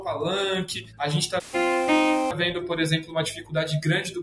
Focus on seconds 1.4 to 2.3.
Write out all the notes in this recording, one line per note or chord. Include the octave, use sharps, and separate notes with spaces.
C4 F4
D#4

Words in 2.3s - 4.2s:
vendo, por exemplo, uma dificuldade grande do